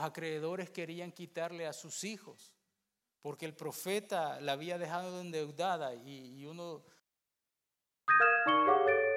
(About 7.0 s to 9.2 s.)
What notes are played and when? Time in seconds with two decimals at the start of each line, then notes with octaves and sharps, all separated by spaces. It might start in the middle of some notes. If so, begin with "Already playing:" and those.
8.08 D#6 G6 G#6 A#6 D#7
8.20 A#4 F5 F6 G#6 E7
8.46 D#4 D5 C#6 C#7 G7
8.66 G4 G#4 C#5 F5 F#5 D6
8.86 A4 C#5 A6 D7